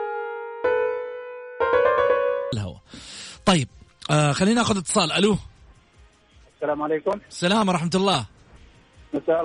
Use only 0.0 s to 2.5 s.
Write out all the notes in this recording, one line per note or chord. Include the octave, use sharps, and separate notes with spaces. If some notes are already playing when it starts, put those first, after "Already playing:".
Already playing: G#4 A#4
A4 B4
A#4 C5
B4 C#5
C5 D5
B4 C#5
B4 C#5